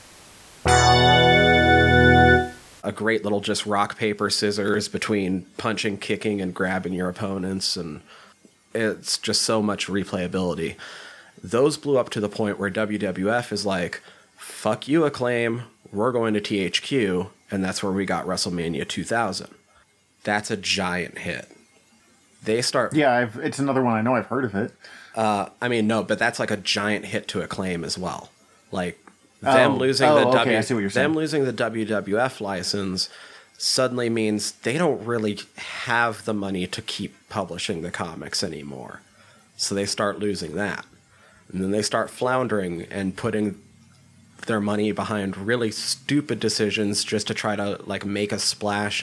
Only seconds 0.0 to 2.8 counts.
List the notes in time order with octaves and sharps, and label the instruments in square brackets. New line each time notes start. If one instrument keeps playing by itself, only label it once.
[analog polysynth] E2 B2 F#5 A6